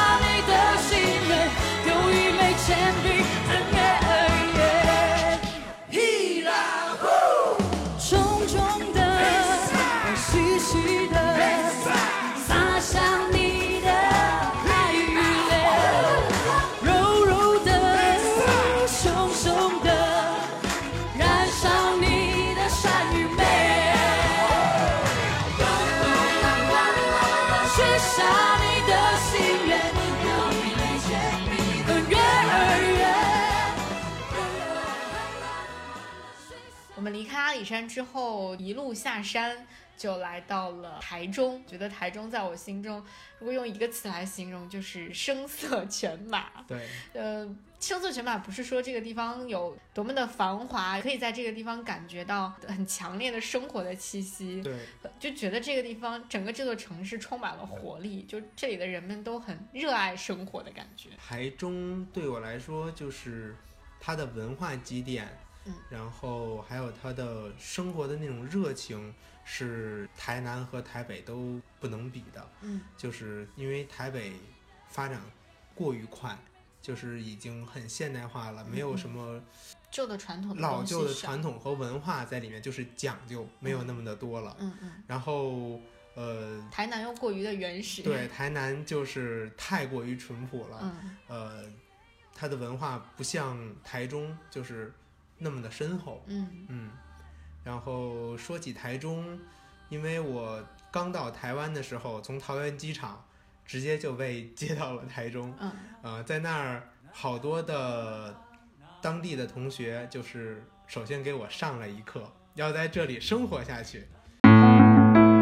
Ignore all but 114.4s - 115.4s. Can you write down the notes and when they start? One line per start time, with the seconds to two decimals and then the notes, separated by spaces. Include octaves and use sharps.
114.44 A2
114.62 B3
114.79 A2
114.97 A2
115.15 E4